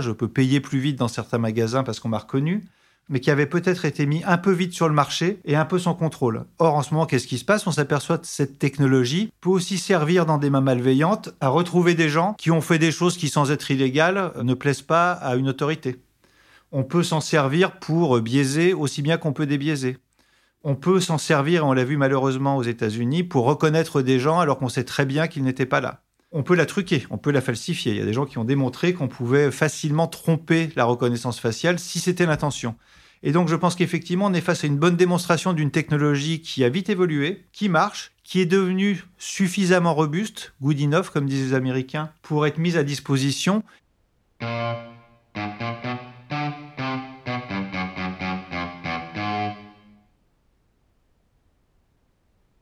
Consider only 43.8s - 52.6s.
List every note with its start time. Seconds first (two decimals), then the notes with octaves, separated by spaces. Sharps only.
44.42 A#2
45.36 G#2
45.60 A#2
45.84 B2
46.31 D3
46.79 C3
47.27 B2
47.50 G2
47.74 F#2
47.97 F#2
48.21 F#2
48.52 F2
48.85 E2
49.16 G#2